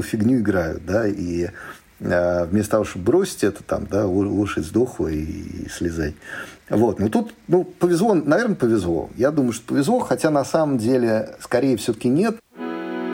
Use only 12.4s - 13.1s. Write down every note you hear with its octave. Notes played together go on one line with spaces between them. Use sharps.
F#3 B3 E4 G#4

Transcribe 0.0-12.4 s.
фигню играют, да, и э, вместо того, чтобы бросить это там, да, лошадь сдохла и, слезай. Вот, но тут, ну, повезло, наверное, повезло. Я думаю, что повезло, хотя на самом деле, скорее, все-таки нет.